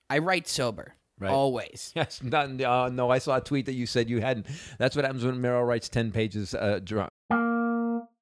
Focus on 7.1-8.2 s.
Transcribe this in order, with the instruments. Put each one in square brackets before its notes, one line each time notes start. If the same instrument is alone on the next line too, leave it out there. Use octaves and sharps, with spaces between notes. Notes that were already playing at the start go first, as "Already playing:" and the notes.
[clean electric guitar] A#3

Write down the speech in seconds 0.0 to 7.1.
I write sober Right. always. Yes, not, uh, no. I saw a tweet that you said you hadn't. That's what happens when Merrill writes ten pages uh, drunk.